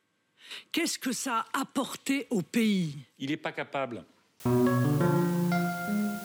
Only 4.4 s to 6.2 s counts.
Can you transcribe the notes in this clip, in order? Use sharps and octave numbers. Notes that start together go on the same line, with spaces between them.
B2
C#5
D3
F3
F5
G#3